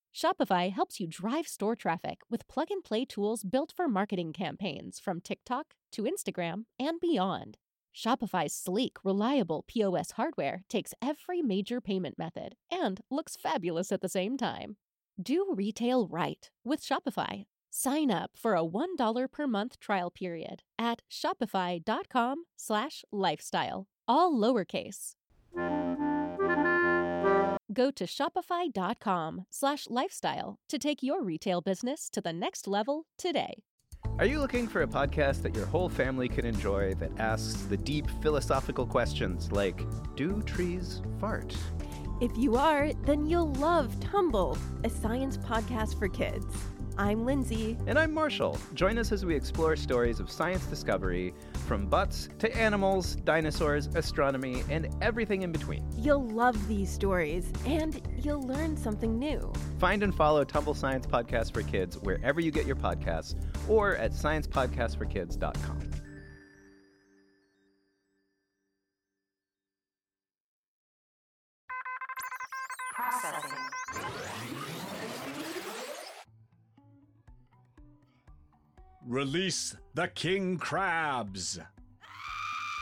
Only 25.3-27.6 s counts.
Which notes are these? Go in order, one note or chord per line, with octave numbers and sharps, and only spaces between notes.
F2 F4
D4
C4
F2 D4
F2 G4
F4
D4
F4
F2
G3 G4